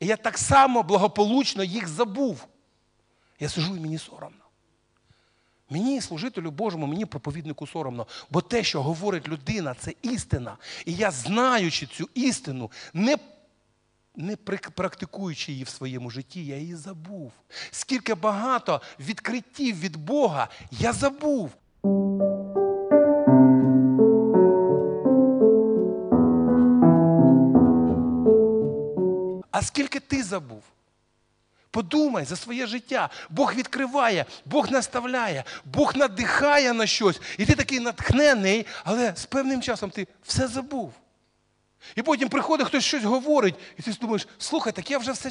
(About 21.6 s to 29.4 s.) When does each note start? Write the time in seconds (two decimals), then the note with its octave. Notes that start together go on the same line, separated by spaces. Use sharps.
21.84 G3
22.20 D5
22.55 G4
22.91 D4
23.27 C3
23.62 C3
23.99 A3
24.34 F#3
24.69 D3
25.05 C4
25.41 A3
25.76 F#3
26.12 E2
26.48 B3
26.82 E3
27.18 C3
27.55 E2
27.90 E2
28.26 A3
28.61 D3
28.97 F#3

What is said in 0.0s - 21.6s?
я так само благополучно їх забув. Я сижу і мені соромно. Мені, служителю Божому, мені проповіднику соромно, бо те, що говорить людина, це істина. І я, знаючи цю істину, не не практикуючи її в своєму житті, я її забув. Скільки багато відкриттів від Бога я забув,